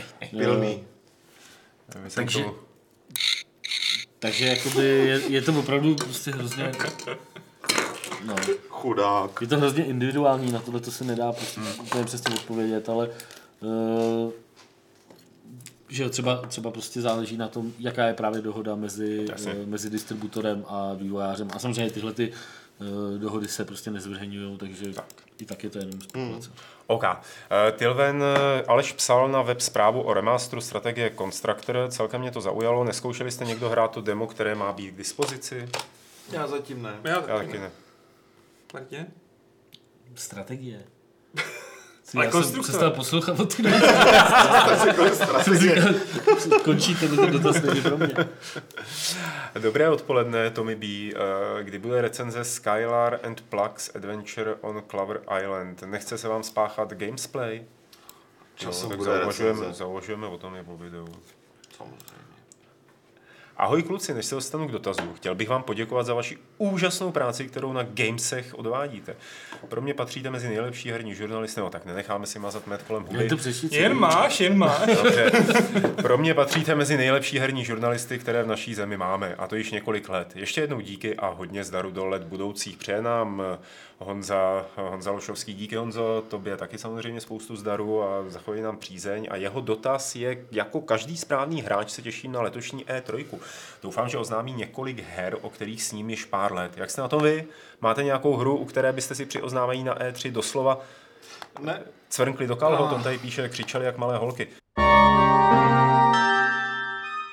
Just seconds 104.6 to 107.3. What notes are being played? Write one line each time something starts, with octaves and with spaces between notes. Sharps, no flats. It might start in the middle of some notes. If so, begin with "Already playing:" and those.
C#2 D5 A#5 C#6
G4 A#5
C3 A#3
E6 G6 A6
D#6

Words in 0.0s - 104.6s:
Pilný. Takže, takže jakoby je, je to opravdu prostě hrozně No. Chudák. Je to hrozně individuální, na tohle to se nedá prostě hmm. úplně přesně odpovědět, ale uh, že třeba, třeba prostě záleží na tom, jaká je právě dohoda mezi, uh, mezi distributorem a vývojářem. A samozřejmě tyhle ty eh, dohody se prostě nezveřejňují, takže tak. i tak je to jenom spekulace. Hmm. OK. Uh, Tilven Aleš psal na web zprávu o remasteru strategie Constructor, celkem mě to zaujalo. Neskoušeli jste někdo hrát to demo, které má být k dispozici? Já zatím ne. Já taky, Já taky ne. Martě? Strategie. Ale já jsem přestal poslouchat od ty. Končí ten dotaz není pro mě. Dobré odpoledne, Tommy B. Eh, Kdy bude recenze Skylar and Plugs Adventure on Clover Island? Nechce se vám spáchat gamesplay? Časem tak bude zauvažujeme, recenze. zauvažujeme o tom i po videu. Samozřejmě. Ahoj kluci, než se dostanu k dotazu, chtěl bych vám poděkovat za vaši úžasnou práci, kterou na Gamesech odvádíte. Pro mě patříte mezi nejlepší herní žurnalisty, no tak nenecháme si mazat med kolem huby. To Jen máš, jen máš. Dobře. Pro mě patříte mezi nejlepší herní žurnalisty, které v naší zemi máme, a to již několik let. Ještě jednou díky a hodně zdaru do let budoucích. Přeje nám Honza, Honza Lošovský. Díky Honzo, tobě taky samozřejmě spoustu zdaru a zachovej nám přízeň. A jeho dotaz je, jako každý správný hráč se těším na letošní E3. Doufám, že oznámí několik her, o kterých s ním již pár let. Jak jste na tom vy? Máte nějakou hru, u které byste si při oznámení na E3 doslova Ne, cvrnkli do kalhot, on tady píše, křičeli jak malé holky.